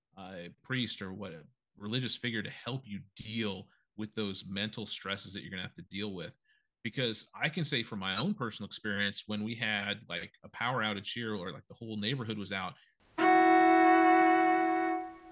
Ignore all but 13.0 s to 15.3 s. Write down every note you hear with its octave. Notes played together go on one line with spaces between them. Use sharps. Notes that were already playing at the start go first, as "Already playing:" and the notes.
E4 F#4